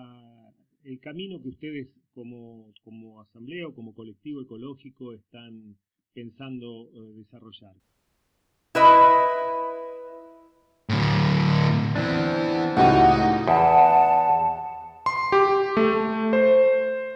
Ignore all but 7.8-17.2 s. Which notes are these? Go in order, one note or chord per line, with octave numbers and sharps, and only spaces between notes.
E4 B4 D#5
A2 D3
E3 B3 C4 D4
C#2 A2 D#4 F#4 G4 F#5
E2 F#5 A5
C6
G4
A3
C5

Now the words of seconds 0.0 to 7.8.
el camino que ustedes como, asamblea o como colectivo ecológico están pensando eh, desarrollar?